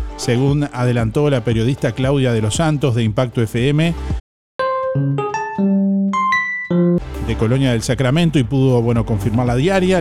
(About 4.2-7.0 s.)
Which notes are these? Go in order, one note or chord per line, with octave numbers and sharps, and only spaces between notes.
C5
C#3
G#4
A5
G3
C6
B6
F3